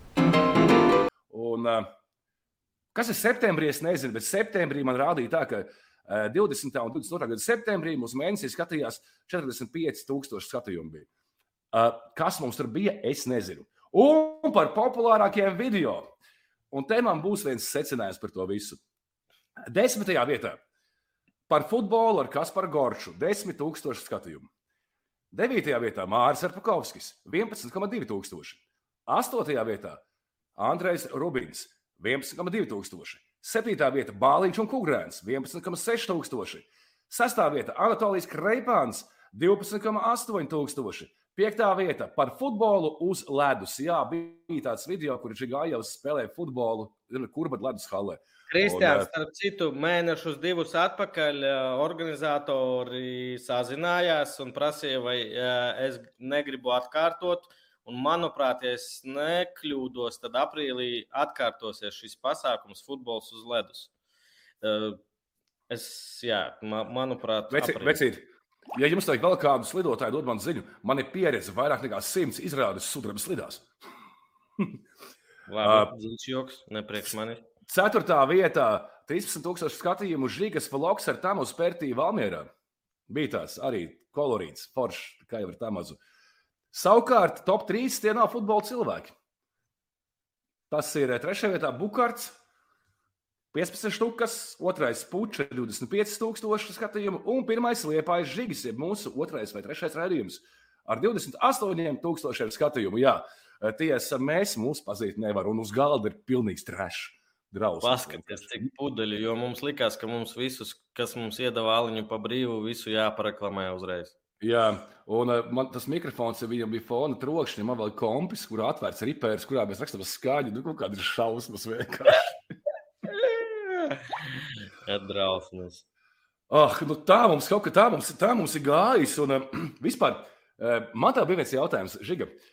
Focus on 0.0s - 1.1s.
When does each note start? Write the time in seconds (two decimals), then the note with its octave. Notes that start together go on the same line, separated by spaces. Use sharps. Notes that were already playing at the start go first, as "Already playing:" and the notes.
0.17 E3 F3 C4 D4
0.33 C4 A#4 D#5 C6
0.55 E3 G#3 C4 E4 F4
0.68 B3 D4 F4 G4 A4 A#4
0.89 G4 B4